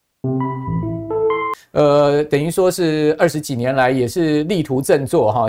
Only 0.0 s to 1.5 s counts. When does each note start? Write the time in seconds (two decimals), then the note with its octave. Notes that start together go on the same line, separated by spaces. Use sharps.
0.24 C3
0.40 B5
0.67 A1
0.83 E4
1.11 A4
1.30 C6